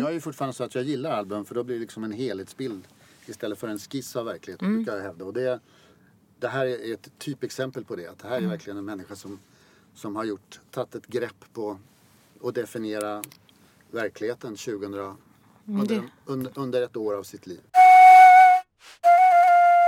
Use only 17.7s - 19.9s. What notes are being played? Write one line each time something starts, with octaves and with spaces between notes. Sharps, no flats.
F#5
F5
F#5
F5
F#5
F5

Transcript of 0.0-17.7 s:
Jag är ju fortfarande så att jag gillar album för då blir det liksom en helhetsbild istället för en skiss av verkligheten, Mm. brukar jag hävda. Och det, det här är ett typexempel på det. Att det här är Mm. verkligen en människa som, som har gjort, tagit ett grepp på att definiera verkligheten 2000, under, det- under, under ett år av sitt liv.